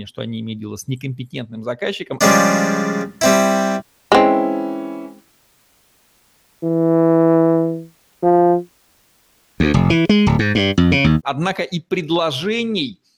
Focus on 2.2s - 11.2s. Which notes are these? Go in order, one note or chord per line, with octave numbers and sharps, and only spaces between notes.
C#3 F3 G3 G#3 D4
G3 C4 E4
E3 G#3 C4 C#4 E4
E3
F3
D2
F1
E3
G#3
D1
G#2
G2
F2
C#3
D#2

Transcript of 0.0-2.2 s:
что они имеют дело с некомпетентным заказчиком.